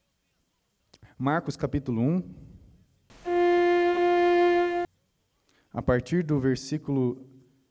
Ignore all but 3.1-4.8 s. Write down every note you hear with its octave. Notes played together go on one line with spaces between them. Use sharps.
F4
F4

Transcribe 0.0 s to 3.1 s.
Marcos capítulo 1,